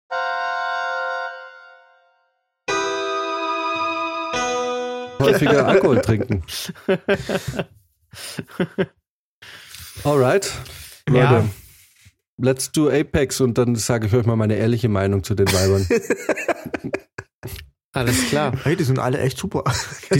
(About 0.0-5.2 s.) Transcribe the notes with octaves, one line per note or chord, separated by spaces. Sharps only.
C5 F5 F#5 A#5
E4 G4 B4 D#6
B3 B4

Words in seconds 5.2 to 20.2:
häufiger Alkohol trinken. Alright. Leute, Ja. let's do Apex und dann sage ich euch mal meine ehrliche Meinung zu den Weibern. Alles klar. Hey, die sind alle echt super. Die